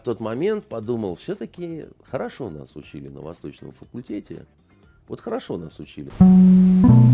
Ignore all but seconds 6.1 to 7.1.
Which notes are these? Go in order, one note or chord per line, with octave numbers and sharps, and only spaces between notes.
F#3
B3
B2 A3